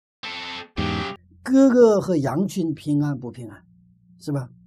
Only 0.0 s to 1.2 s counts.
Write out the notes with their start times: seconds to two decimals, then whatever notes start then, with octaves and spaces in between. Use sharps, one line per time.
0.24 C4 A4
0.78 E2 G#2 C#3 F#3 G4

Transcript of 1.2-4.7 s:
哥哥和羊群平安不平安，是吧？